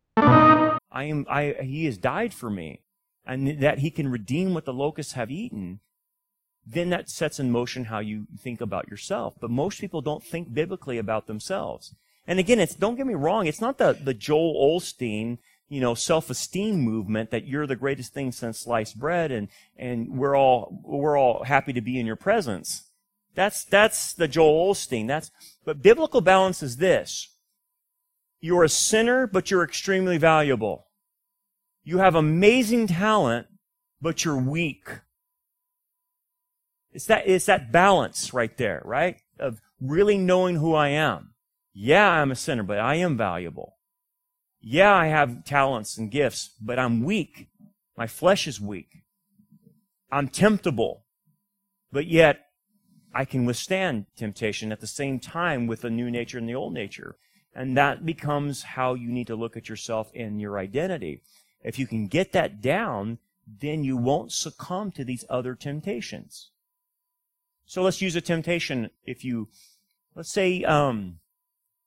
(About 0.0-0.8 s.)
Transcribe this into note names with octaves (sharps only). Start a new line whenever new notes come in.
A3
D4
B2
D#4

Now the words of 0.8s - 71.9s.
I am, I, he has died for me and that he can redeem what the locusts have eaten, then that sets in motion how you think about yourself. But most people don't think biblically about themselves. And again, it's, don't get me wrong, it's not the, the Joel Osteen, you know, self-esteem movement that you're the greatest thing since sliced bread and, and we're all, we're all happy to be in your presence. That's, that's the Joel Osteen. That's, but biblical balance is this. You're a sinner, but you're extremely valuable. You have amazing talent, but you're weak. It's that, it's that balance right there, right? Of really knowing who I am. Yeah, I'm a sinner, but I am valuable. Yeah, I have talents and gifts, but I'm weak. My flesh is weak. I'm temptable, but yet I can withstand temptation at the same time with the new nature and the old nature. And that becomes how you need to look at yourself and your identity. If you can get that down, then you won't succumb to these other temptations. So let's use a temptation. If you, let's say, um,